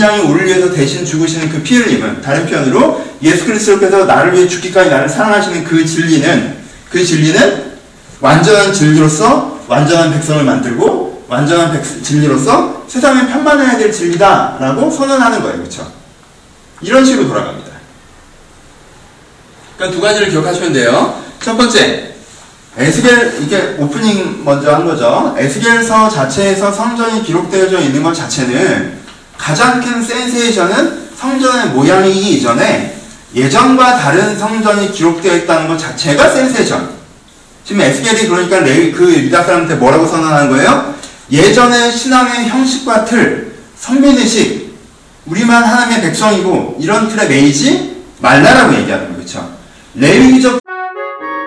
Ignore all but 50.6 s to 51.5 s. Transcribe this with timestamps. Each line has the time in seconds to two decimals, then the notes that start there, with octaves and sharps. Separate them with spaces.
50.68 F#4
50.95 G#4 C#5
51.20 C2 D#4 C#5 A#5 C#6